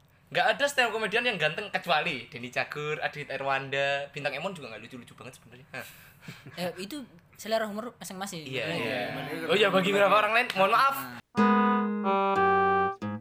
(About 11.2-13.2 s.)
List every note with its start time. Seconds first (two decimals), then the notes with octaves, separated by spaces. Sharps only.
11.37 G#3 B3 A#4
12.05 G3
12.36 F#2 G4
13.02 G#2